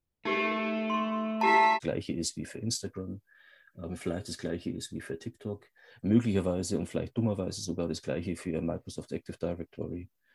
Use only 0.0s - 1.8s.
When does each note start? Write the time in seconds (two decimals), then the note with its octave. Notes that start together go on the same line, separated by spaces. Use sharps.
0.25 A3 D#4 G4 A#4
0.90 C6 C#6
1.41 E4 G4 E5 A5 A#5 B6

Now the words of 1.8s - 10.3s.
gleiche ist wie für Instagram, ähm, vielleicht das gleiche ist wie für TikTok, möglicherweise und vielleicht dummerweise sogar das gleiche für Microsoft Active Directory.